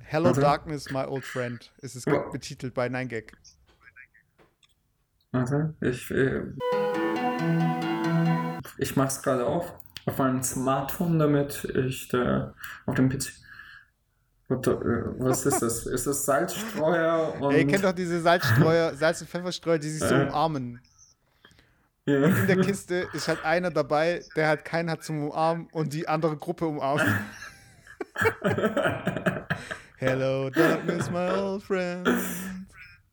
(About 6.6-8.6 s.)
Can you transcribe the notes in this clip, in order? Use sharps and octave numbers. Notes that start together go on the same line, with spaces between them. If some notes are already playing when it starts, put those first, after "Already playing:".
Already playing: B4
G#3
A2
B3
E3
B3
A2
E3
B3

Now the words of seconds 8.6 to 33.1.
ich mach's gerade auf. Auf meinem Smartphone, damit ich da auf dem PC. Äh, was ist das? ist das Salzstreuer und. Ey, ihr kennt doch diese Salzstreuer, Salz- und Pfefferstreuer, die sich so Äh. umarmen. ja. In der Kiste ist halt einer dabei, der halt keinen hat zum Umarmen und die andere Gruppe umarmt. Hello, darkness, my old friend.